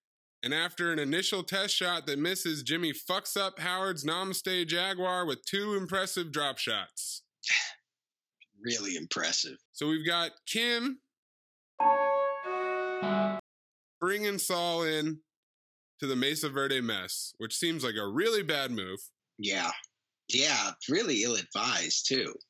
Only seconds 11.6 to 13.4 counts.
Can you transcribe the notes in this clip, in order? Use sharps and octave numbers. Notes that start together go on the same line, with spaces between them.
C#5 A5
F#4 D#5
G3 E5 G#5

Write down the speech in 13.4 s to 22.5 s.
bringing Saul in to the Mesa Verde mess, which seems like a really bad move. Yeah. Yeah, really ill advised, too.